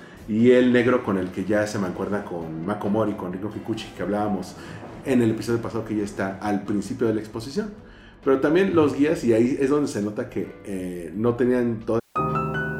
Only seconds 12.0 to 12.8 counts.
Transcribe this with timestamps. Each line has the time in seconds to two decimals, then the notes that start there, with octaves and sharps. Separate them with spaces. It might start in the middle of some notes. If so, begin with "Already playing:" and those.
12.15 D2 C3 D#3 D#6
12.35 E6
12.54 F#6